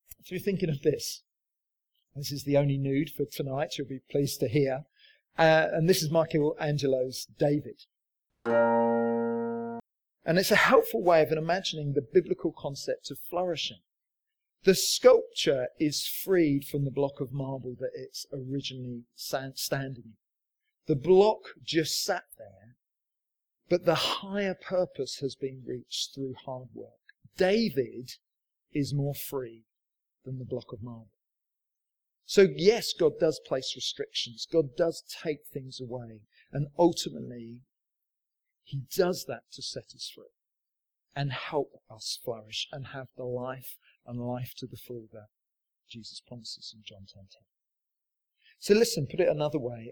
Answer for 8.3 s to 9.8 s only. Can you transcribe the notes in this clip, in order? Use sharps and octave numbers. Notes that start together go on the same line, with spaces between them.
A#2 A#4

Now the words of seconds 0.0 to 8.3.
through thinking of this. This is the only nude for tonight, you'll be pleased to hear. Uh, and this is Michelangelo's David.